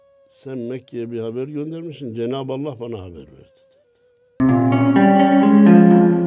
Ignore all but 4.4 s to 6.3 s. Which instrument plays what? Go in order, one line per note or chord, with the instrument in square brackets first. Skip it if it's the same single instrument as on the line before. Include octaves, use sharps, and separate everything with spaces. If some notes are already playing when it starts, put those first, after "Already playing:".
Already playing: [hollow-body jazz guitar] C3
A#2
C#4
G3
C#4
G#3
F3
F2